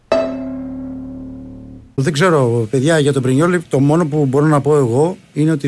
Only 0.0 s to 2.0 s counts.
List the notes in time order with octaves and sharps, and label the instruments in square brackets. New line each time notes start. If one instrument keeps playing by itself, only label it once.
[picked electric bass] D1 C4 C#4 [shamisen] E5